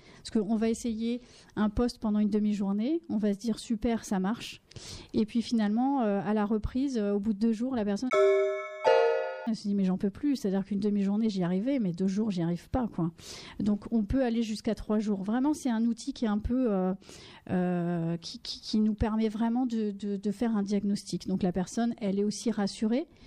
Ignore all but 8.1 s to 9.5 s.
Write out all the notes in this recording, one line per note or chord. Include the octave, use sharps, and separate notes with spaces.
G4 D#5 E6 C#7
A#4 C5 D#5 F5 A5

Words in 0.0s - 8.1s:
Parce qu'on va essayer un poste pendant une demi-journée, on va se dire super, ça marche. Et puis finalement, euh, à la reprise, euh, au bout de deux jours, la personne